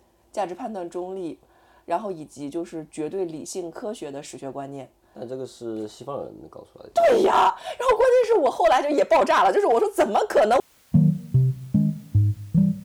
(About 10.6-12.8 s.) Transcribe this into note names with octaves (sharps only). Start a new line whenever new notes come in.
D#3 F#3 A#3
C3
D#3 G#3 C#4
G#2
E3 G3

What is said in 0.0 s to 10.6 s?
价值判断中立，然后以及就是绝对理性科学的史学观念。但这个是西方人搞出来的。对呀，然后关键是我后来就也爆炸了，就是我说怎么可能？